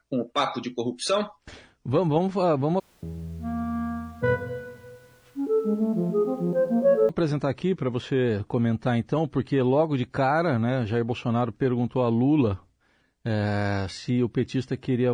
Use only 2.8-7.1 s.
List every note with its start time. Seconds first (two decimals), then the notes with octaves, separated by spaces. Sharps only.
3.03 E2
3.40 A#3
4.23 E2 G2 B2 B4
5.35 C#4
5.48 A4
5.64 G#3
5.78 A3
5.94 F3
6.12 G#4
6.25 C4
6.38 F3
6.53 C5
6.69 A#3
6.83 C#5
6.96 A4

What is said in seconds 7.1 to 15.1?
apresentar aqui para você comentar então, porque logo de cara, né, Jair Bolsonaro perguntou a Lula é, se o petista queria